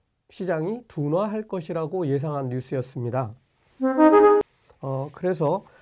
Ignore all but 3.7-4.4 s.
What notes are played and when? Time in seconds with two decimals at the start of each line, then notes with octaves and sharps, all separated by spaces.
3.80 C4
3.97 D#4
4.12 G#4
4.22 G#4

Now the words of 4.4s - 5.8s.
어, 그래서